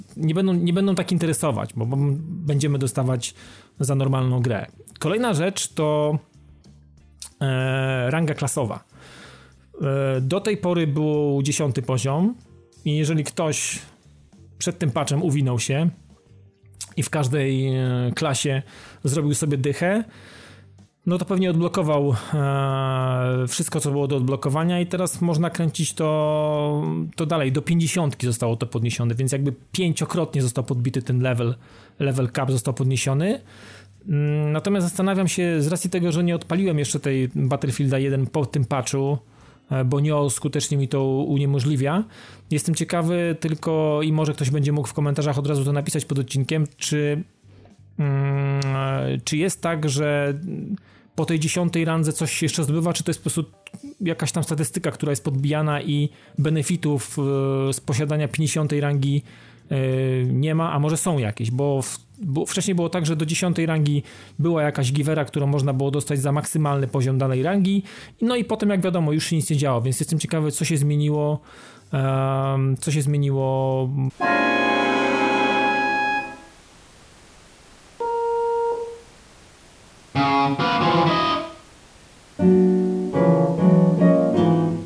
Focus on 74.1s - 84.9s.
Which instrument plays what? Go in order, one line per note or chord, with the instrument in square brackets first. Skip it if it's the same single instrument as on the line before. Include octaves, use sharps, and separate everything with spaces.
[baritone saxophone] C3 [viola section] G#3 C#4 E4 [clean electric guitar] A#3 D4 F4 [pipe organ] G#5
[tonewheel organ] A#4
[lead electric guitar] C#3
A#3 B4
E3 F3
E4 D#5
[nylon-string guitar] F#3 A#3 D4
C#3 E3 F3 A#4 B4
E3 F#3 G#3 D4
A#2 F3 G3 A#3 C#4 D#5
G#2 E3 G#3 B3 D#4 F4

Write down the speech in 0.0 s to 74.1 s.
nie będą, nie będą tak interesować, bo będziemy dostawać za normalną grę. Kolejna rzecz to e, ranga klasowa. E, do tej pory był dziesiąty poziom i jeżeli ktoś przed tym patchem uwinął się i w każdej e, klasie zrobił sobie dychę, no to pewnie odblokował e, wszystko, co było do odblokowania i teraz można kręcić to, to dalej. Do 50 zostało to podniesione, więc jakby pięciokrotnie został podbity ten level, level cap został podniesiony. Mm, natomiast zastanawiam się, z racji tego, że nie odpaliłem jeszcze tej Battlefielda 1 po tym patchu, e, bo nie skutecznie mi to uniemożliwia. Jestem ciekawy tylko i może ktoś będzie mógł w komentarzach od razu to napisać pod odcinkiem, czy, mm, e, czy jest tak, że po tej dziesiątej randze coś się jeszcze zdobywa, czy to jest po prostu jakaś tam statystyka, która jest podbijana i benefitów e, z posiadania 50 rangi e, nie ma, a może są jakieś, bo, w, bo wcześniej było tak, że do 10 rangi była jakaś givera, którą można było dostać za maksymalny poziom danej rangi, no i potem jak wiadomo już się nic nie działo, więc jestem ciekawy co się zmieniło co się zmieniło